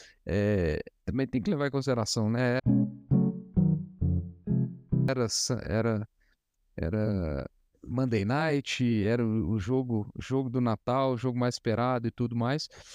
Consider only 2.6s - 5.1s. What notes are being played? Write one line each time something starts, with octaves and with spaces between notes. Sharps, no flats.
B2 G#3 C#4
C#3 F#3 A3
F#2 D#3 F#3
F2 C#3 F3
C3 F3 G#3
C3 E3 G3